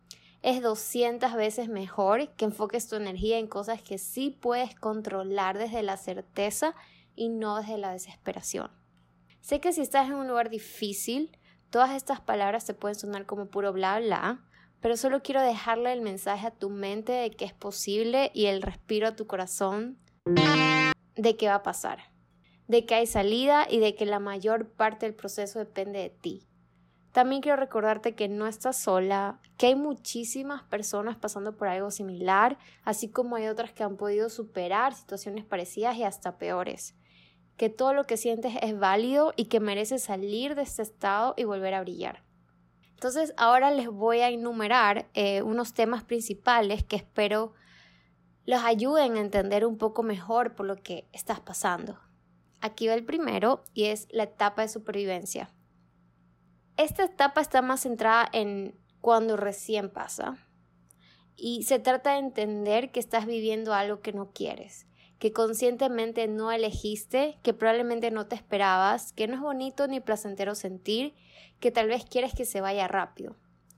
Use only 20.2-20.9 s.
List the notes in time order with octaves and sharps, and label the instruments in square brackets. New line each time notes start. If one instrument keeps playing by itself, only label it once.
[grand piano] F3
[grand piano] D#3 [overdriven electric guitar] C4
[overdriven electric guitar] D4
C4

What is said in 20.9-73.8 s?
de que va a pasar, de que hay salida y de que la mayor parte del proceso depende de ti. También quiero recordarte que no estás sola, que hay muchísimas personas pasando por algo similar, así como hay otras que han podido superar situaciones parecidas y hasta peores. Que todo lo que sientes es válido y que mereces salir de este estado y volver a brillar. Entonces ahora les voy a enumerar eh, unos temas principales que espero los ayuden a entender un poco mejor por lo que estás pasando. Aquí va el primero y es la etapa de supervivencia. Esta etapa está más centrada en cuando recién pasa y se trata de entender que estás viviendo algo que no quieres, que conscientemente no elegiste, que probablemente no te esperabas, que no es bonito ni placentero sentir, que tal vez quieres que se vaya rápido.